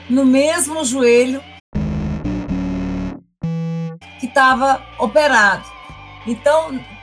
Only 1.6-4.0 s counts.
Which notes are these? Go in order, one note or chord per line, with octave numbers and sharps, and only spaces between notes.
F1 D2 D#3 G#3
A#1 A#2 F#3 D4
D1 F#3 C#4
E3